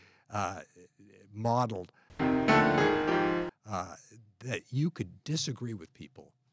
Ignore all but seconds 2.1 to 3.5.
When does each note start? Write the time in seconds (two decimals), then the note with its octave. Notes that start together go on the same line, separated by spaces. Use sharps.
2.19 F2 C3 D#3
2.48 D#2 D3 F3 A3 A4
2.78 G#2 D#3 G#4
3.08 G#2 F3 G4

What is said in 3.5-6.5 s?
uh, that you could disagree with people